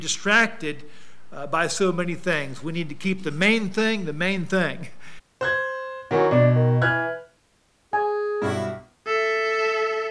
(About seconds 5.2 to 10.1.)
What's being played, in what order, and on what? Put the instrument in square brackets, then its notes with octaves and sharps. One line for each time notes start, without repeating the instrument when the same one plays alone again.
[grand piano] C5 F#6 G#6
[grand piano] D#3 E3 [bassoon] F#3
[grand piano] B2 [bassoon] D4
[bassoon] D#3
[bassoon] E3 [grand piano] F6 F#6 G#6
[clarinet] G#4 [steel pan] G#5
[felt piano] B1 G2 [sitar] E4 F#4
[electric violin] A4 E5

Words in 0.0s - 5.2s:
distracted uh, by so many things. We need to keep the main thing the main thing.